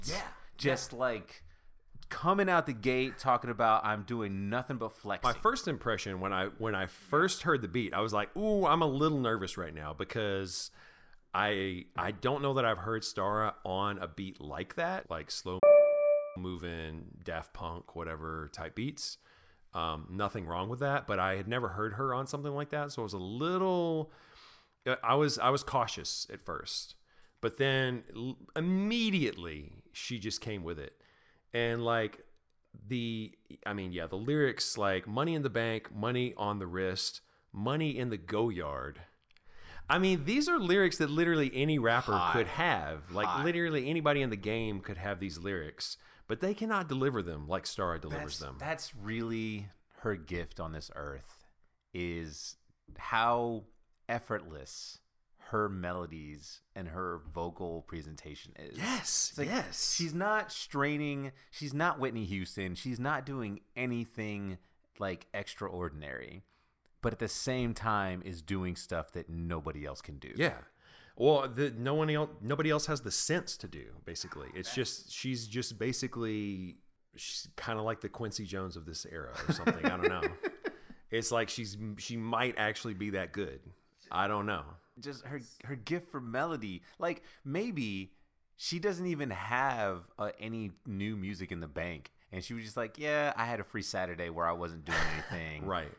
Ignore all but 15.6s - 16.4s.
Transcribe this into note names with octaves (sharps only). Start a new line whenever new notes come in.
D5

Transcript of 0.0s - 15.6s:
yeah, just like coming out the gate talking about I'm doing nothing but flexing. My first impression when I when I first heard the beat, I was like, "Ooh, I'm a little nervous right now because I I don't know that I've heard Starrah on a beat like that, like slow